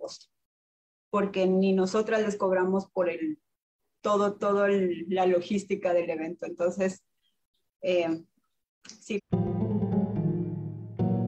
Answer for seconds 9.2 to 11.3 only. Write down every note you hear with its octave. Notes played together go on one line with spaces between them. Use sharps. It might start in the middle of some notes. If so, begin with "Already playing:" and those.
A2 F3 G3
F3 G3
A3
G#3
G3
F#3 G#3
D#3 F3
A#2 E3 F#3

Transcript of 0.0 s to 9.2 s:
costo, porque ni nosotras les cobramos por el todo, todo la logística del evento. Entonces, eh, sí,